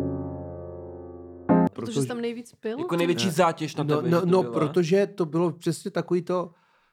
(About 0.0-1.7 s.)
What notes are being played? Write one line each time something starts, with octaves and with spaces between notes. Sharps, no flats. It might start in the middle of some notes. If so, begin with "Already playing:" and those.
Already playing: F2 C#3 F#3 C#4
F3 G#3 C4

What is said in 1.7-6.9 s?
Protože jsi tam nejvíc pil? Jako největší zátěž na No, tebe. no, no byla. protože to bylo přesně takový to,